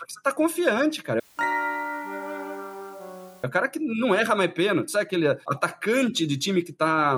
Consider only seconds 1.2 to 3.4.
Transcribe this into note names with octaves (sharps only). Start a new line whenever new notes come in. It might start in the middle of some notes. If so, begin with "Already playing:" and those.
D4 F#4 A#5 F6 A#6 B6
G3
F#3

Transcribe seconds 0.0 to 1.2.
Porque você está confiante, cara.